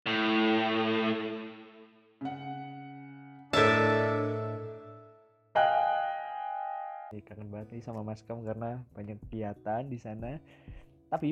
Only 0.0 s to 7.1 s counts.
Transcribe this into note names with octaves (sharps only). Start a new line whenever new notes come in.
A2
C#3 F#5
A2 D4 A#4 C#5 D#5 E5 A5
D#5 F5 G5 G#5 F#6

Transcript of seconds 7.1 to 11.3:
nih kangen banget nih sama Maskam karena banyak kegiatan di sana tapi